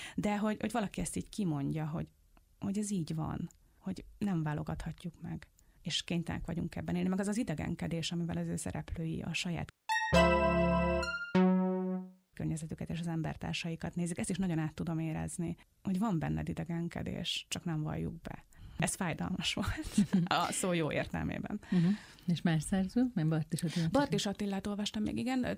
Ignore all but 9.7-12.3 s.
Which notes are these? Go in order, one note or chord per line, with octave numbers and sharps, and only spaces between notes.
A5 A#6
C#2 F3 C5 E5 B5 E7
F6
F#3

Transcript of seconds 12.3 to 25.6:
környezetüket és az embertársaikat nézik, ezt is nagyon át tudom érezni, hogy van benned idegenkedés, csak nem valljuk be. Ez fájdalmas volt a szó jó értelmében. Uh-huh. És más szerző? Mert Bartis Attilát. Bartis Attilát olvastam még, igen.